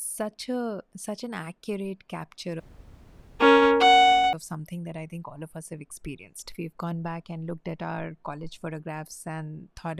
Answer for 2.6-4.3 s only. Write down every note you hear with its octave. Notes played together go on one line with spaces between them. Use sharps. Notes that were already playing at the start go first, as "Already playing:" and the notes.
C#4 A#4
F#5